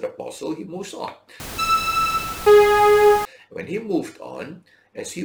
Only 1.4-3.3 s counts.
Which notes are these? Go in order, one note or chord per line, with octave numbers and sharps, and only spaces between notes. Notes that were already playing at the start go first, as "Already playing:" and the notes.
E6
G#4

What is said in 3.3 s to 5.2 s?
When he moved on, as he